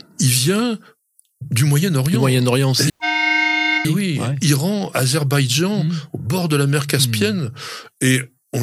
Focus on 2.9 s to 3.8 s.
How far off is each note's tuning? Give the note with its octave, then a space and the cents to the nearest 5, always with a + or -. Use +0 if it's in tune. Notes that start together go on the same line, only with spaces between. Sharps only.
D#4 -5 F5 +40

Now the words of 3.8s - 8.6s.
Eh oui, Iran, Azerbaïdjan, mm. au bord de la mer Caspienne. Mm. Et on